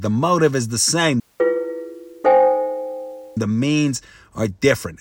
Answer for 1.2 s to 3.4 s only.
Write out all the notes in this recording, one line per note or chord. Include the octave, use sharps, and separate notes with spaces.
E4 F4 G#4 B4
D#4 A4 C5 E5 G5 G#5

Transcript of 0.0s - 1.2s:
The motive is the same.